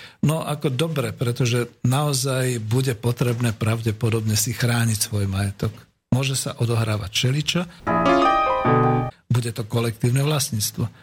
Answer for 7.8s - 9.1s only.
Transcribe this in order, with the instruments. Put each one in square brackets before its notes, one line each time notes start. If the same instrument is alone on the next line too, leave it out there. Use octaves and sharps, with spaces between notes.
[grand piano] A#1 [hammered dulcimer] E4 G#4
[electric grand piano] C#4 F4 [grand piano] D6
[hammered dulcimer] D5 D#5 [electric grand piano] G5 D#6
[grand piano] C5 B5
B2 D3
[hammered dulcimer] G5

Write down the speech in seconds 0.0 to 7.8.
No ako dobre, pretože naozaj bude potrebné pravdepodobne si chrániť svoj majetok. Môže sa odohrávať čeličo,